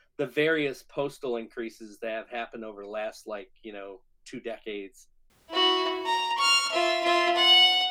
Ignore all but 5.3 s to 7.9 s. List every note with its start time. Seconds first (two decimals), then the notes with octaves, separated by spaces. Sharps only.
5.50 E4 F#4
6.06 A#5
6.38 C#6 F6
6.71 F4 E5
7.03 F4 E5
7.36 F#5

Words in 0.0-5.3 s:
the various postal increases that have happened over the last like you know two decades